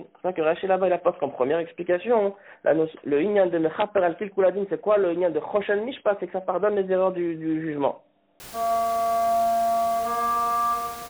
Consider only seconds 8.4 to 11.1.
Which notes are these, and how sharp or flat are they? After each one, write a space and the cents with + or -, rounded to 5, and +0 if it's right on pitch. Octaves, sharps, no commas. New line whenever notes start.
A#3 -30
A#3 +15